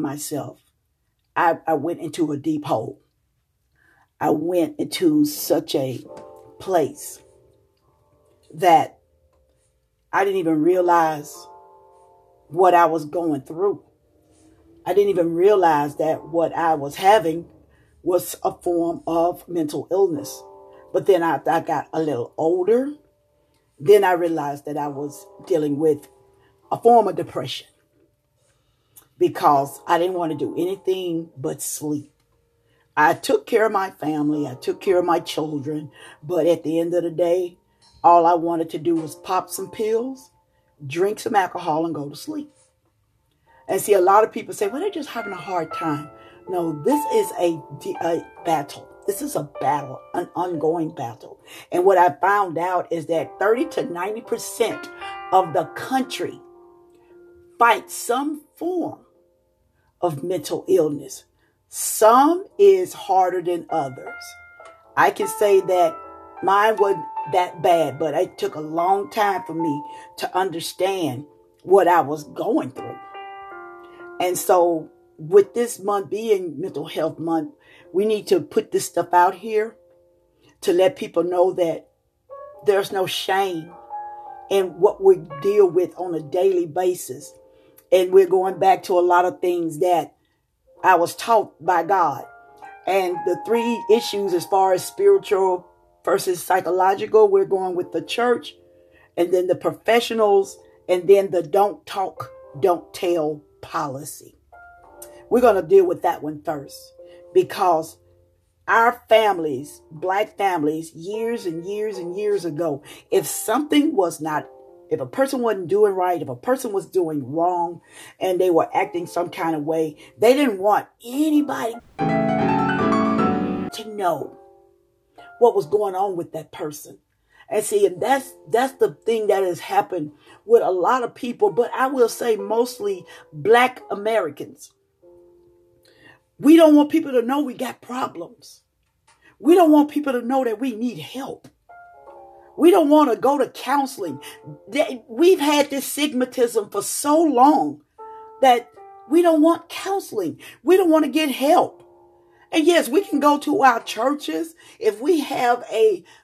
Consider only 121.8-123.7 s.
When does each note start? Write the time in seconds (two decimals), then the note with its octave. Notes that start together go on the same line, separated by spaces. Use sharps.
121.99 C#3 E3 A3 G5
122.09 E5
122.29 F#5
122.38 D2 C#3 F#3 G5
122.48 A5
122.59 E6
122.69 F#6
122.78 A2 G3 C#4 E4 D6
122.92 C#6
123.05 D6
123.18 G2 D3 F#3 B3 E6